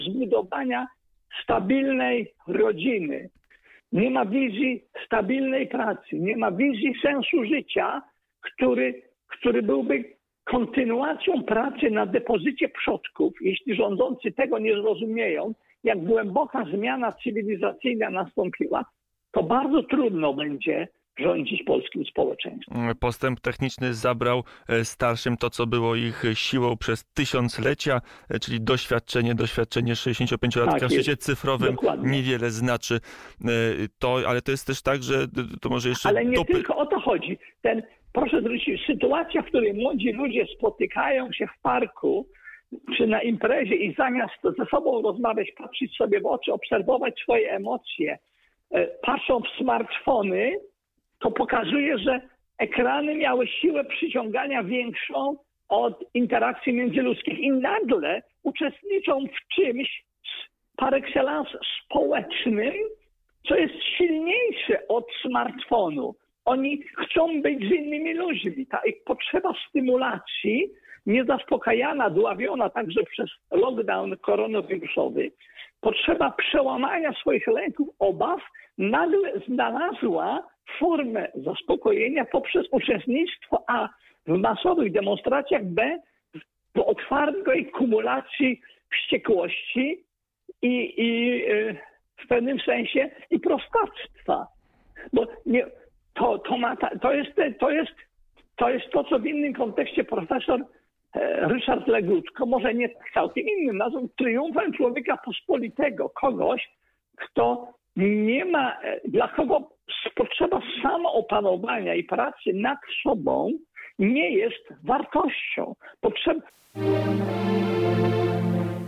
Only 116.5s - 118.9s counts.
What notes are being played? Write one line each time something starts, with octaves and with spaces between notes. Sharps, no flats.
A2 G3 D#4 G4
F4 A4
A2 F3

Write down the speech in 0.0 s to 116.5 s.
zbudowania stabilnej rodziny, nie ma wizji stabilnej pracy, nie ma wizji sensu życia, który, który byłby kontynuacją pracy na depozycie przodków, jeśli rządzący tego nie zrozumieją, jak głęboka zmiana cywilizacyjna nastąpiła, to bardzo trudno będzie rządzić polskim społeczeństwem. Postęp techniczny zabrał e, starszym to, co było ich siłą przez tysiąclecia, e, czyli doświadczenie, doświadczenie 65-latka tak w świecie cyfrowym Dokładnie. niewiele znaczy. E, to, ale to jest też tak, że to może jeszcze... Ale nie dopy... tylko o to chodzi. Ten, proszę zwrócić, sytuacja, w której młodzi ludzie spotykają się w parku, czy na imprezie i zamiast ze sobą rozmawiać, patrzeć sobie w oczy, obserwować swoje emocje, patrzą w smartfony, to pokazuje, że ekrany miały siłę przyciągania większą od interakcji międzyludzkich i nagle uczestniczą w czymś par excellence społecznym, co jest silniejsze od smartfonu. Oni chcą być z innymi ludźmi. Ta ich potrzeba stymulacji, niezaspokajana, dławiona także przez lockdown koronawirusowy, potrzeba przełamania swoich lęków, obaw, nagle znalazła formę zaspokojenia poprzez uczestnictwo A w masowych demonstracjach, B w otwartej kumulacji wściekłości i, i e, w pewnym sensie i prostactwa. Bo nie, to, to, ma, to, jest, to, jest, to jest to, co w innym kontekście profesor e, Ryszard Legutko, może nie całkiem innym, nazwał triumfem człowieka pospolitego, kogoś, kto nie ma, e, dla kogo potrzeba samoopanowania i pracy nad sobą nie jest wartością. Potrzeba,